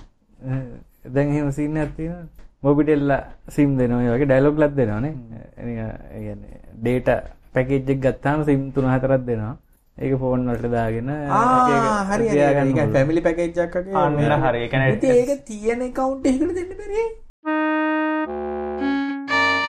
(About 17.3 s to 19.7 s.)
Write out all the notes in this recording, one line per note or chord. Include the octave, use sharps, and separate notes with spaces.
D#4
D2
C#4
F#2 D5 A#5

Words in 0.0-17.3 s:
දැන් එහෙම සින්න ඇතින මොබිටෙල්ල සිම් දෙනවා. වගේ ඩයිලොග් ලත් දෙනවානේ ඩේට පැකේජ්ජක් ගත්තාම සිම් තුන හතරත් දෙනවා ඒක ෆෝන් වලට දාගෙන හරි පැමිලි අන්න හරි ඒ කියන්නේ ඒක තියෙන කවුන්් එකට දෙන්න බැරේ